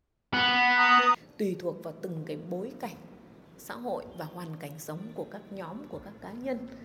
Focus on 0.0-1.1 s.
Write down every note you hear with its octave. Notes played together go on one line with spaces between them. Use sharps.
B3
A#5 D#6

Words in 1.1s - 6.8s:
tùy thuộc vào từng cái bối cảnh xã hội và hoàn cảnh sống của các nhóm, của các cá nhân.